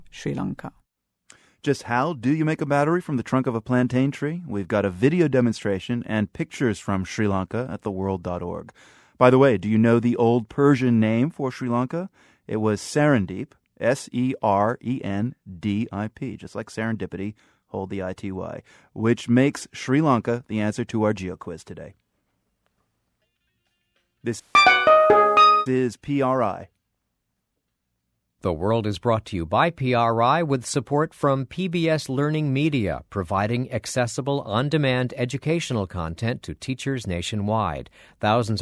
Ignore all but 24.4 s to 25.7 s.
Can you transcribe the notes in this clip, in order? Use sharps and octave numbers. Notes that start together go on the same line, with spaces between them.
D6
F#5
D#5
G#4
D#6